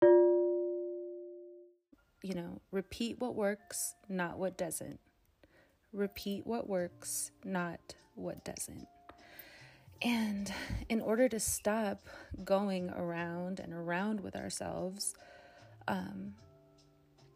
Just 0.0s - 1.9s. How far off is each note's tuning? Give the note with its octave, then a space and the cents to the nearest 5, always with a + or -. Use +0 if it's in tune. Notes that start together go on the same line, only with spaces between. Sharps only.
F4 +10 D5 +0